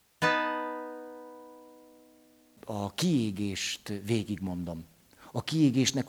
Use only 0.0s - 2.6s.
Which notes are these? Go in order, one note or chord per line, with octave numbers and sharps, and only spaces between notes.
B3 D#4 B4 A5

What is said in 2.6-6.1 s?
a kiégést végigmondom. A kiégésnek